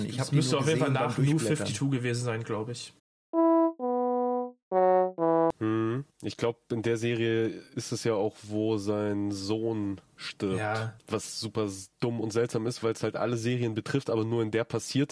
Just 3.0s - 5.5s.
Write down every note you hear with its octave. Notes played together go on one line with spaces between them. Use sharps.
E4
B3
F#3
E3